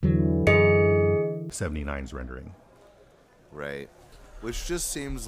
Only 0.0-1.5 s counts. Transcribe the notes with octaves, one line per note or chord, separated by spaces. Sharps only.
E2 D3 E3 F#3
F#2 G#4 D#5 C#7